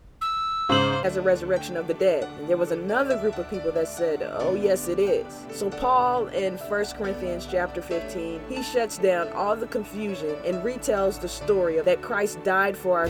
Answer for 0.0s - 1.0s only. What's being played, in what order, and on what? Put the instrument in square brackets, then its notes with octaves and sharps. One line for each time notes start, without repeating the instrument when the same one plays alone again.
[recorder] E6
[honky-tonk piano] G#2 C#3 F#7 [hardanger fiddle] C5